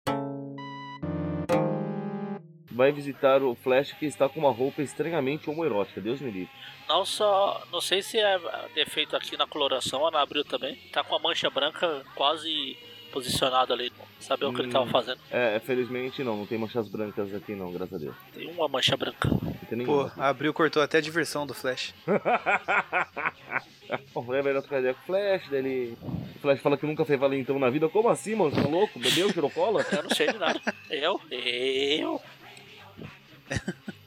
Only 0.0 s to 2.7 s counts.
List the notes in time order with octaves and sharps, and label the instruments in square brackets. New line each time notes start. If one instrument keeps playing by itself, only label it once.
[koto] C#3 A3
[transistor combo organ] B5
F2 D#3 D4
[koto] D#3 F3 [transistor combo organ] G3 G#3